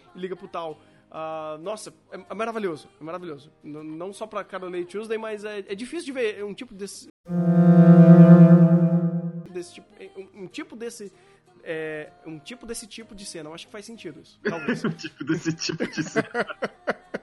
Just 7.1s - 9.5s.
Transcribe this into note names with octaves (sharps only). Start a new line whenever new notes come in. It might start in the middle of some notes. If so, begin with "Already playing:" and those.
E3 F3